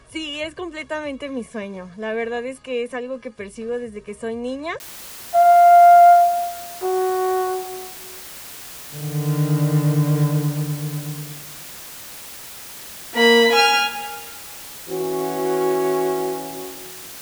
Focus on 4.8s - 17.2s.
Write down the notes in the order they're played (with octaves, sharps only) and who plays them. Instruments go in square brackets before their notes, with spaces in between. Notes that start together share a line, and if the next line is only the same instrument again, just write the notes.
[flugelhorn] F5
F#4
[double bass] D3 D#3
[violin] A#3 B5
G#5 F6
[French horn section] E3 C#4 F#4